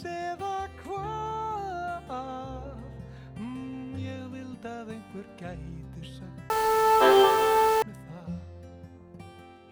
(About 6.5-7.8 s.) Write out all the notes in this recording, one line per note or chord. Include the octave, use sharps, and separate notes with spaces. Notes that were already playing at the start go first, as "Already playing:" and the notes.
Already playing: A4
C4 E4 G4
A4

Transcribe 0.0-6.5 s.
eða hvað? Mm, ég vild að einhver gæti sagt